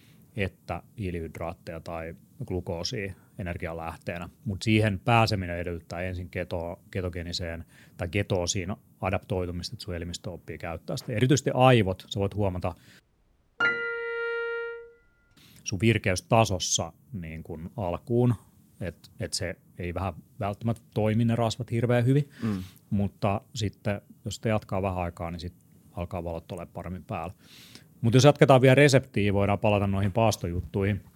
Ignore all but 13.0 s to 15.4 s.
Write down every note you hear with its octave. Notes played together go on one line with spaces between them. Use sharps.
A#4 F6 B6